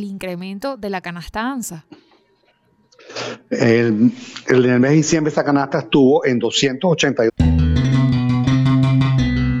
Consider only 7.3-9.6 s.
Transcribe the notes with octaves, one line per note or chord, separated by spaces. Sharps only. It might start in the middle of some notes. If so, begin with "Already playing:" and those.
D#2 B3
D3
C3 B3
C4
C3 B3
B2
B2
C3 C4
C3
C3
C3
C2 B3
C3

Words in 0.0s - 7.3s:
incremento de la canasta ANSA? El, en el mes de diciembre esa canasta estuvo en 282